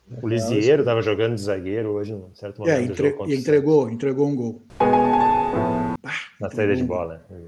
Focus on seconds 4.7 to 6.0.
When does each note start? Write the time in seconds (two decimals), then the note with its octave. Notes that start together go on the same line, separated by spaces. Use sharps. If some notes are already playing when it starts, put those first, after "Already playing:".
4.80 B2 G#3 B3 G#5
4.93 G#5
5.04 A5
5.13 G#5
5.20 A5
5.53 A2 F3 B3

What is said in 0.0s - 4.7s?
Né? O Lisieiro estava jogando de zagueiro hoje, num certo momento. É, entre, e entregou, entregou um gol.